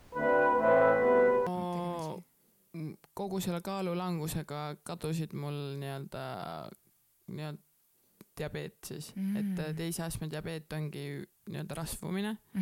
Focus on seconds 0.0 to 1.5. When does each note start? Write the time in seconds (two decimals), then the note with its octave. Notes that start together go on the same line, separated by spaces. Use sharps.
0.14 D2 D3 A3 C4 B4
0.56 A2 E3 A3 C4 B4
0.97 C2 B2 B3